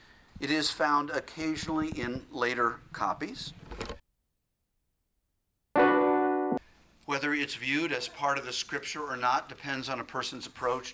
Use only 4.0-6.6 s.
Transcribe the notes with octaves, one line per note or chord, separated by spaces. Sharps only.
D4 F#4 B4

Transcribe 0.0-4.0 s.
It is found occasionally in later copies.